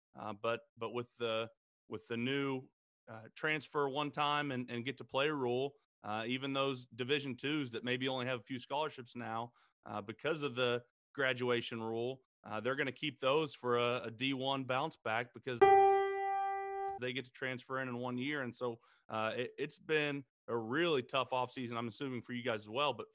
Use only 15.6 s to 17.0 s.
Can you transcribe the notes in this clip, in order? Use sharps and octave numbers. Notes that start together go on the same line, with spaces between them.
G4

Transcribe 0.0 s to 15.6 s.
uh, but but with the with the new uh, transfer one time and, and get to play rule. Uh, even those Division twos that maybe only have a few scholarships now uh, because of the graduation rule, uh, they're going to keep those for a a D1 bounce back because